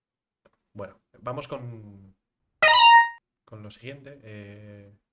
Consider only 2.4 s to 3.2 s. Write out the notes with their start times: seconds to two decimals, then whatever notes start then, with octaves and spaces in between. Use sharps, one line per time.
2.62 D#5
2.68 A#5
2.73 B5
2.79 A#5